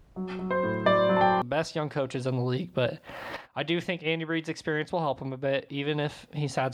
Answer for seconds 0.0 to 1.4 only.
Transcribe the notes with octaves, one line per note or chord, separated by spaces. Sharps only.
F#3
F#3
C5
A2
F#3 D5
F#3
A5
G5